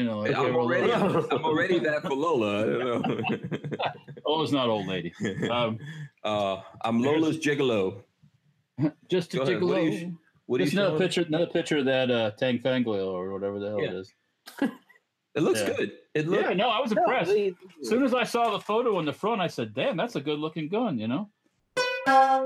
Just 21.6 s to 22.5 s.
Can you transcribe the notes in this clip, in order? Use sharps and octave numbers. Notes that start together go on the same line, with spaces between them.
B4
C4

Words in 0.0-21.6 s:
You know, like I'm they were a already, I'm already that for Lola. I don't know. oh, it's not old lady. Um, uh, I'm Lola's gigolo. just to Go ahead. tickle. What are you- What are Just another picture, another picture of that uh, Tang Fanglio or whatever the hell it Yeah. is. It looks Yeah. good. It looks. Yeah, no, I was impressed. As soon as I saw the photo in the front, I said, "Damn, that's a good looking gun." You know,